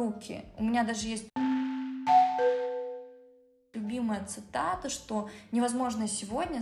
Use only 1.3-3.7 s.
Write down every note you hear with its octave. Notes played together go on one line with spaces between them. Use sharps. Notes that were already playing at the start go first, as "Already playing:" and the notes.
C4
F#5 A5
B4